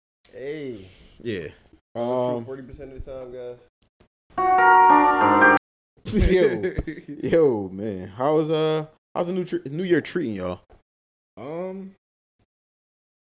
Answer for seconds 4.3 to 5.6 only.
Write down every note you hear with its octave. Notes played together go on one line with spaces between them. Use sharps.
F#4
A#4
D4
G#2
G4